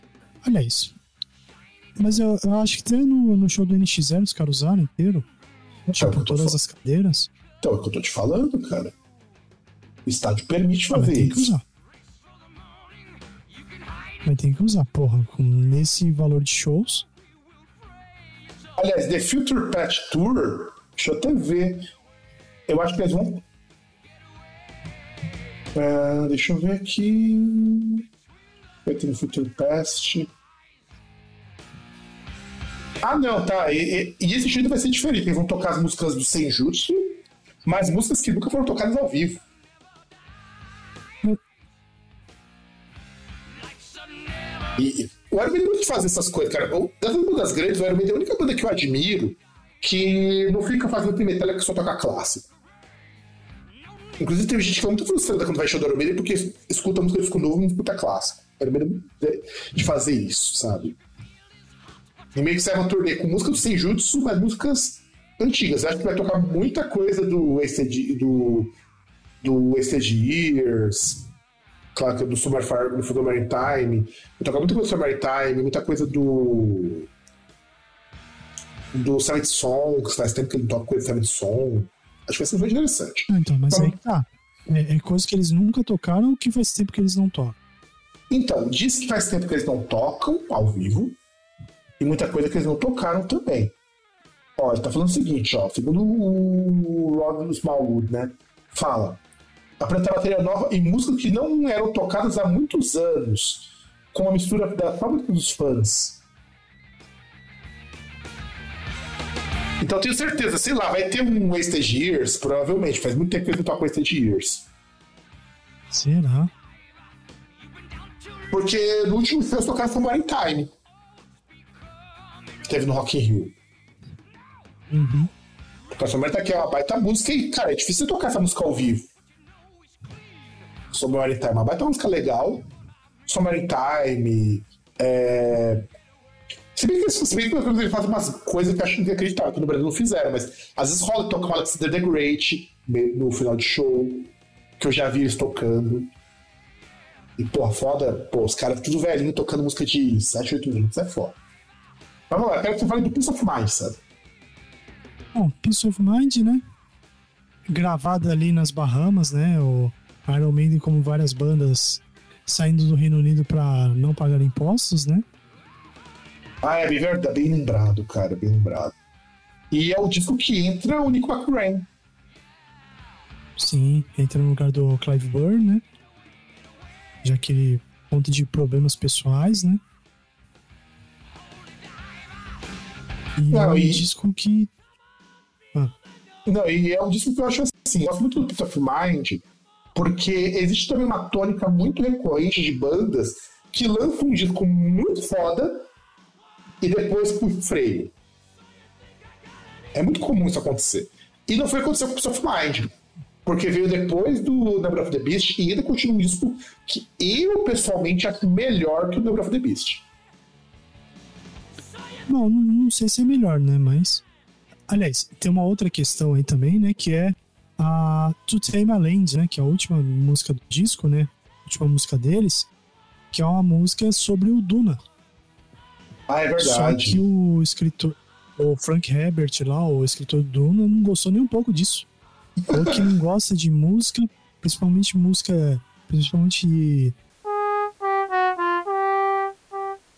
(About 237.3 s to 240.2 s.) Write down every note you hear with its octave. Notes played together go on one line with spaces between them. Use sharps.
G#4
G4
F#4
F4
G4
G4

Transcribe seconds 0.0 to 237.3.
Olha isso. Mas eu, eu acho que até no, no show do NX0 os caras usaram inteiro. Tipo, tô todas as cadeiras. Então, é o que eu tô te falando, cara. O estádio permite Ah, mas fazer tem que isso. usar. Mas tem que usar, porra. Com, nesse valor de shows. Aliás, The Future Patch Tour, deixa eu até ver. Eu acho que eles vão. Ah, deixa eu ver aqui. Vai ter no Future Past. Ah, não, tá. E, e, e esse estilo vai ser diferente. Eles vão tocar as músicas do Senjutsu, mas músicas que nunca foram tocadas ao vivo. E, o Iron Maiden é muito de fazer essas coisas, cara. Das bandas grandes, o Iron Maiden é a única banda que eu admiro que não fica fazendo primeira que só toca clássico. Inclusive, tem gente que fica muito frustrada quando vai show do Iron Maiden porque escuta música de disco novo e não escuta clássico. O Iron Maiden é de fazer isso, sabe? E meio que sai uma turnê com músicas do Senjutsu, mas músicas antigas. Eu acho que vai tocar muita coisa do Wasted, do, do Wasted Years, claro que é do Summer Fire, do Full Maritime. Vai tocar muita coisa do Summer Maritime, muita coisa do. do Silent Songs, faz tempo que ele toca coisa de Silent Song. Acho que vai ser muito interessante. Ah, então, mas Então- aí que tá. É, é coisa que eles nunca tocaram ou que faz tempo que eles não tocam. Então, diz que faz tempo que eles não tocam ao vivo e muita coisa que eles não tocaram também. Ó, ele tá falando o seguinte, ó, segundo o Rob Smallwood, né? Fala. Apresentar bateria nova e músicas que não eram tocadas há muitos anos, com uma mistura da fábrica dos fãs. Então eu tenho certeza, sei lá, vai ter um Wasted Years, provavelmente. Faz muito tempo que eles não tocam Wasted Years. Será? Porque no último show tocaram foi Maritime. Que teve no Rock in Rio. Uhum. Summer tá aqui, é uma baita música e, cara, é difícil tocar essa música ao vivo. Sobre Maritime, uma baita música legal. Sobre Maritime. É... Se bem que, se bem que ele faz umas coisas que eu acho inacreditável, que no Brasil não fizeram, mas às vezes rola tocar uma Alexander the Great no final de show, que eu já vi eles tocando. E, porra, foda, pô, os caras tudo velhinho tocando música de 7, 8 minutos, é foda. Vamos lá, quero que você fale do Peace of Mind, sabe? Bom, Peace of Mind, né? Gravada ali nas Bahamas, né? O Iron Maiden, como várias bandas, saindo do Reino Unido pra não pagar impostos, né? Ah, é bem verdade, bem lembrado, cara, bem lembrado. E é o disco que entra o Nico McRae. Sim, entra no lugar do Clive Burr, né? Já que ele conta de problemas pessoais, né? E Não, é um e- disco que. Ah, Não, e é um disco que eu acho assim, eu gosto muito do Peace of Mind, porque existe também uma tônica muito recorrente de bandas que lançam um disco muito foda e depois por freio. É muito comum isso acontecer. E não foi o que aconteceu com o Peace of Mind. Porque veio depois do Number of the Beast e ainda continua um disco que eu pessoalmente acho melhor que o Number of the Beast. Bom, não, não sei se é melhor, né? Mas. Aliás, tem uma outra questão aí também, né? Que é a To Tame a Land, né? Que é a última música do disco, né? A última música deles, que é uma música sobre o Duna. Ah, é Só verdade. que o escritor, o Frank Herbert lá, o escritor do Duna, não gostou nem um pouco disso. Falou que não gosta de música, principalmente música, principalmente